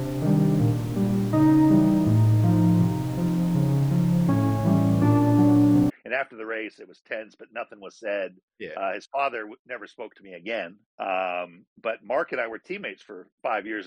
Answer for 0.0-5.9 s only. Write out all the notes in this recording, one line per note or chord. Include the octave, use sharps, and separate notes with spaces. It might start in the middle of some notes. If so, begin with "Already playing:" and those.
Already playing: C3 D4
D#3 G3
A#2
G3
C#3 D#4
E3 G3
A2
F3
C3
F3
C#3
F3
A2 C#4
E3 G3
A#2 D4
F#3
C3